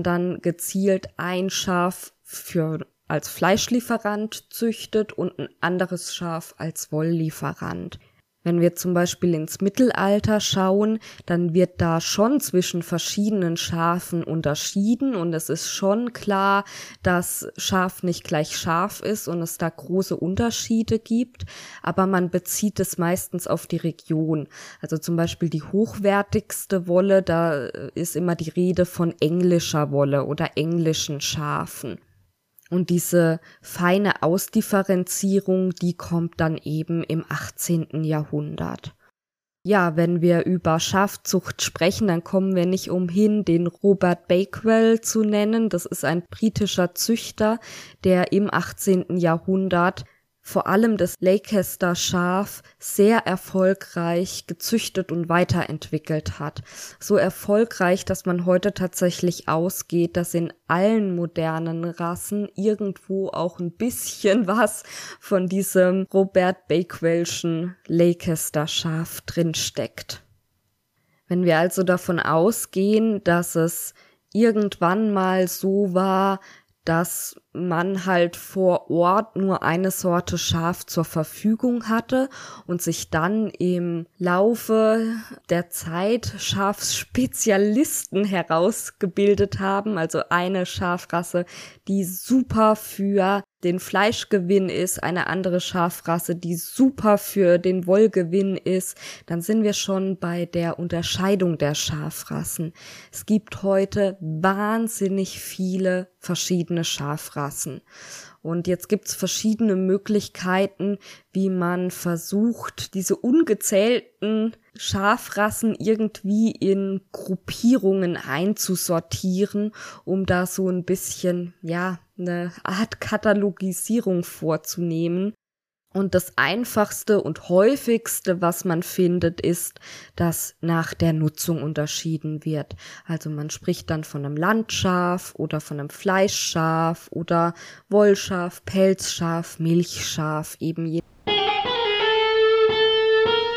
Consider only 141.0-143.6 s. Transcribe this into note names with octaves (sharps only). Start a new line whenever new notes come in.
G#4
G4
G#4
B4
A#4
G#4
A4
A4
A#4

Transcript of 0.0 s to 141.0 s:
dann gezielt ein Schaf für als Fleischlieferant züchtet und ein anderes Schaf als Wolllieferant. Wenn wir zum Beispiel ins Mittelalter schauen, dann wird da schon zwischen verschiedenen Schafen unterschieden und es ist schon klar, dass Schaf nicht gleich Schaf ist und es da große Unterschiede gibt, aber man bezieht es meistens auf die Region. Also zum Beispiel die hochwertigste Wolle, da ist immer die Rede von englischer Wolle oder englischen Schafen. Und diese feine Ausdifferenzierung, die kommt dann eben im 18. Jahrhundert. Ja, wenn wir über Schafzucht sprechen, dann kommen wir nicht umhin, den Robert Bakewell zu nennen. Das ist ein britischer Züchter, der im 18. Jahrhundert vor allem das Leicester Schaf sehr erfolgreich gezüchtet und weiterentwickelt hat. So erfolgreich, dass man heute tatsächlich ausgeht, dass in allen modernen Rassen irgendwo auch ein bisschen was von diesem Robert Bakewellschen Leicester Schaf drinsteckt. Wenn wir also davon ausgehen, dass es irgendwann mal so war, dass man halt vor Ort nur eine Sorte Schaf zur Verfügung hatte und sich dann im Laufe der Zeit Schafspezialisten herausgebildet haben, also eine Schafrasse, die super für den Fleischgewinn ist, eine andere Schafrasse, die super für den Wollgewinn ist, dann sind wir schon bei der Unterscheidung der Schafrassen. Es gibt heute wahnsinnig viele verschiedene Schafrassen. Und jetzt gibt's verschiedene Möglichkeiten, wie man versucht, diese ungezählten Schafrassen irgendwie in Gruppierungen einzusortieren, um da so ein bisschen, ja, eine Art Katalogisierung vorzunehmen. Und das einfachste und häufigste, was man findet, ist, dass nach der Nutzung unterschieden wird. Also man spricht dann von einem Landschaf oder von einem Fleischschaf oder Wollschaf, Pelzschaf, Milchschaf, eben je